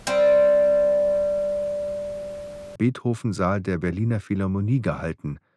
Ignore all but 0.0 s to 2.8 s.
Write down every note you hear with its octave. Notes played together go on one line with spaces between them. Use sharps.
G3 C4